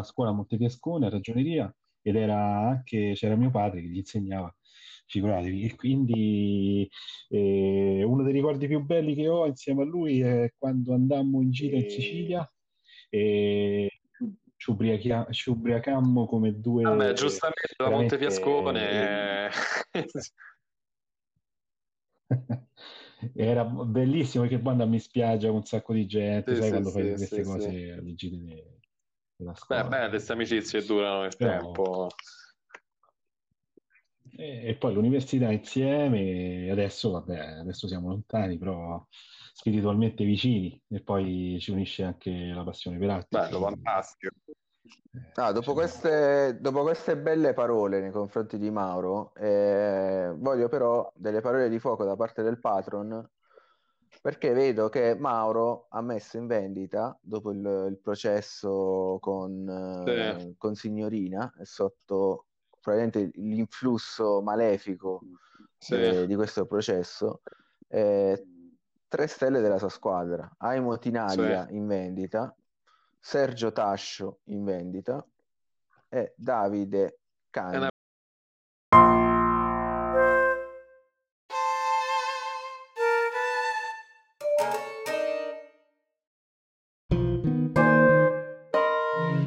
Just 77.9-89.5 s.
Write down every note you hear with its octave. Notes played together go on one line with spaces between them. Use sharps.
A#1 C6
C5
C5 A5
A#4 A5
B4 A5
D5
C#3 G#3 A#3
A4 C#5
D4 D#4 A#4
B1 E3 F3
D#3 B3
D#3 A#3 C5 D5 G#5
D#3
A#4 D#5 B5 C6
C#3 E3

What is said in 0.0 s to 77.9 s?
a scuola a Montefiascone, a ragioneria, ed era anche, c'era mio padre che gli insegnava, figuratevi, e quindi eh, uno dei ricordi più belli che ho insieme a lui è quando andammo in gita in Sicilia e ci, ubriachia- ci ubriacammo come due... Vabbè, giustamente da Montefiascone... Era bellissimo perché poi andammo in spiaggia con un sacco di gente, sì, sai, sì, quando sì, fai queste cose alle gite della scuola. Beh, beh, queste amicizie durano nel Però... tempo. E, e, poi l'università insieme, adesso, vabbè, adesso siamo lontani, però spiritualmente vicini e poi ci unisce anche la passione per arte. Bello, fantastico. Ah, dopo, queste, dopo, queste, belle parole nei confronti di Mauro, eh, voglio però delle parole di fuoco da parte del patron, perché vedo che Mauro ha messo in vendita, dopo il, il processo con, eh, con Signorina, sotto probabilmente l'influsso malefico sì. eh, di questo processo, eh, tre stelle della sua squadra. Aimo Tinaglia sì. in vendita, Sergio Tascio in vendita e Davide Cagno. È una